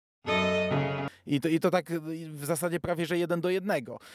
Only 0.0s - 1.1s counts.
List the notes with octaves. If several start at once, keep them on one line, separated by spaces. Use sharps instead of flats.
F#2 A4 D#5
C#3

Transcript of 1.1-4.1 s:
I to, I to tak w zasadzie prawie, że jeden jeden do jednego.